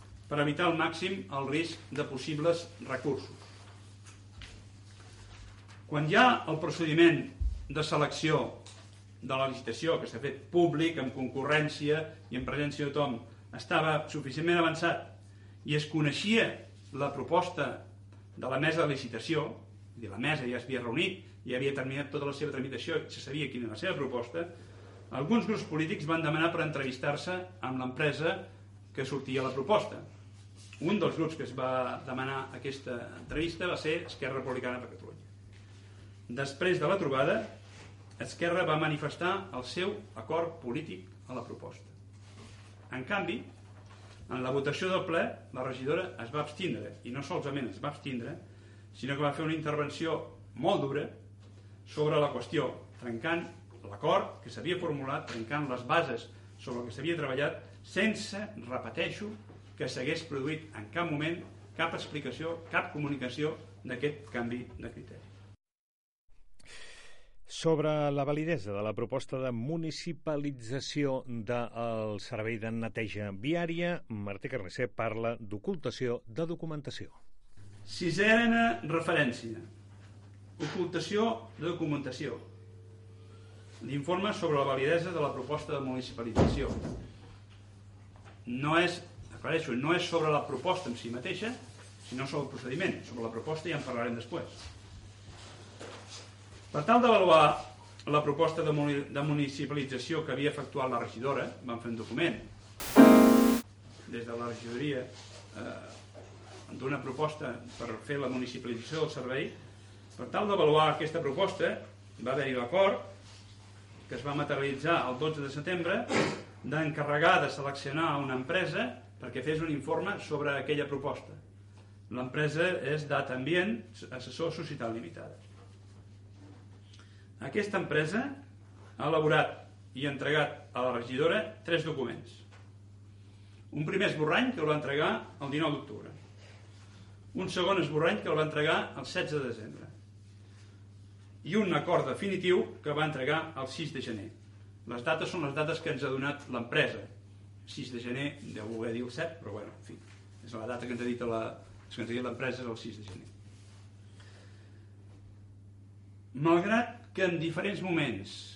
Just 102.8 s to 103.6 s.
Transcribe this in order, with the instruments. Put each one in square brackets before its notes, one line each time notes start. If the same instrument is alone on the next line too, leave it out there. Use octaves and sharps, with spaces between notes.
[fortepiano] G#3 A#3 C4 D#4 E4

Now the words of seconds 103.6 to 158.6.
des de la regidoria eh, d'una proposta per fer la municipalització del servei. Per tal d'avaluar aquesta proposta va haver-hi l'acord que es va materialitzar el 12 de setembre d'encarregar de seleccionar una empresa perquè fes un informe sobre aquella proposta. L'empresa és Data Ambient, assessor Societat Limitada. Aquesta empresa ha elaborat i entregat a la regidora tres documents. Un primer esborrany que el va entregar el 19 d'octubre. Un segon esborrany que el va entregar el 16 de desembre. I un acord definitiu que va entregar el 6 de gener. Les dates són les dates que ens ha donat l'empresa. 6 de gener, deu voler dir el 7, però bueno, en fi, és la data que ens ha dit l'empresa és el 6 de gener. Malgrat que en diferents moments